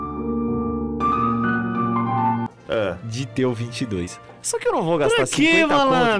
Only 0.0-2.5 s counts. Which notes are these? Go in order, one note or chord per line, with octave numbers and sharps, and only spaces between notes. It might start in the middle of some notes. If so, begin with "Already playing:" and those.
Already playing: D2 D6
A#3
D2
A#3
D6
A#2 D#6
F#3 F#6
A#2 D6
C6
A#2 G5
A5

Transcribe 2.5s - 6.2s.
Ah. de ter o 22. Só que eu não vou gastar Pra quê, 50 conto, malandro?